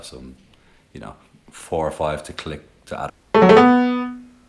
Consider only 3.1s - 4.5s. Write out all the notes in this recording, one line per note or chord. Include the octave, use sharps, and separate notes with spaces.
A3
F#3
A3
B3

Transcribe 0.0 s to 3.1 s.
some, you know, four or five to click to add